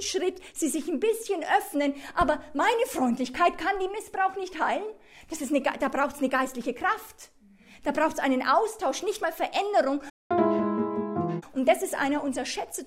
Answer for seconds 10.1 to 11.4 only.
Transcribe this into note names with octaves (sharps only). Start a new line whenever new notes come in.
F4
G#3 E4
G#3
G#3
G#3
E3 F4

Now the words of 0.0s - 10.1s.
Schritt sie sich ein bisschen öffnen. Aber meine Freundlichkeit kann die Missbrauch nicht heilen. Das ist eine, da braucht es eine geistliche Kraft. Da braucht es einen Austausch, nicht mal Veränderung.